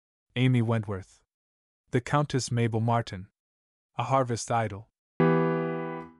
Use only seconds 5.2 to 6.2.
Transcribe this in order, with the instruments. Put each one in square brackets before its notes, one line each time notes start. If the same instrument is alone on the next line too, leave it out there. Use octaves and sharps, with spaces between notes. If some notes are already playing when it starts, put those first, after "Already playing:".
Already playing: [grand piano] E3 B3 G4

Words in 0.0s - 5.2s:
Amy Wentworth. The Countess Mabel Martin. A Harvest Idyl.